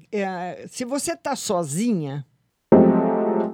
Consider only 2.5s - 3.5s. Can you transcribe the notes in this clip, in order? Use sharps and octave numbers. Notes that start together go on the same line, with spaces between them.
F3 F#3 G#3 A3 C4 G4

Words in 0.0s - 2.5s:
É, se você está sozinha,